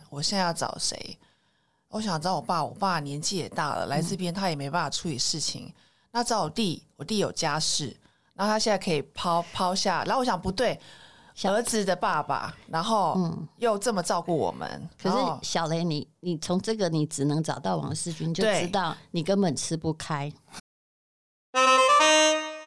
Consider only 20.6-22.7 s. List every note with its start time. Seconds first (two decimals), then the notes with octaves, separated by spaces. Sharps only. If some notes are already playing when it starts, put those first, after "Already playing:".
21.55 C4
21.66 C4
21.77 C5
21.88 D5
21.99 D#4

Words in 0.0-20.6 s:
我现在要找谁？我想找我爸，我爸年纪也大了，来这边他也没办法处理事情。那找我弟，我弟有家室，然后他现在可以抛抛下。然后我想不对，儿子的爸爸，然后又这么照顾我们，可是小雷，你你从这个你只能找到王世军，就知道你根本吃不开。